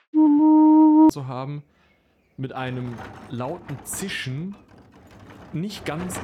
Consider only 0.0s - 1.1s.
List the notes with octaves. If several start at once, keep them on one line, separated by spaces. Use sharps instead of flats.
D#4
D4
D#4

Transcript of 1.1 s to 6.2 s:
zu haben, mit einem lauten Zischen nicht ganz